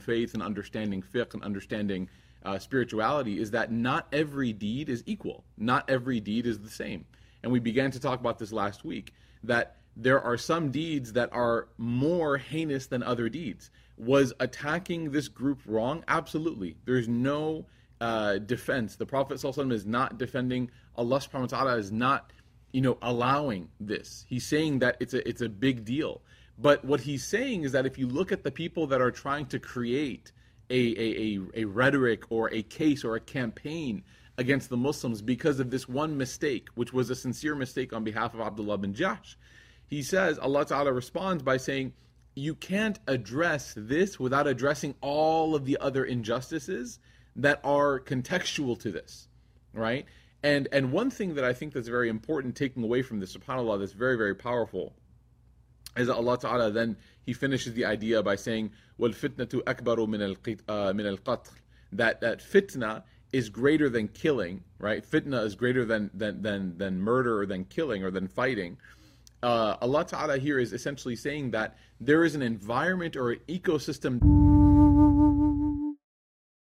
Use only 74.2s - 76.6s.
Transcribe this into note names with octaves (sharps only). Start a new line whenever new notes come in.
G1 C2 F2 D4